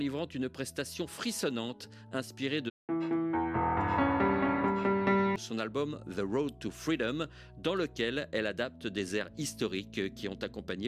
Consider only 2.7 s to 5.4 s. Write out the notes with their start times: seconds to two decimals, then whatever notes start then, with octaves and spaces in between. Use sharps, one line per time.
2.89 E3
3.11 E3
3.33 E2
3.54 E1
3.77 G2
3.98 C#4
4.20 G3
4.42 C#4
4.64 G3
4.85 G3
5.07 G3